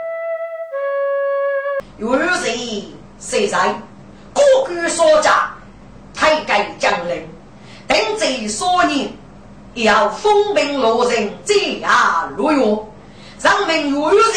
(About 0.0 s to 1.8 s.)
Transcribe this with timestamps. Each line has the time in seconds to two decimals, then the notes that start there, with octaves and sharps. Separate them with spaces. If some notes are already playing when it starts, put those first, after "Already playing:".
Already playing: E5
0.71 C#5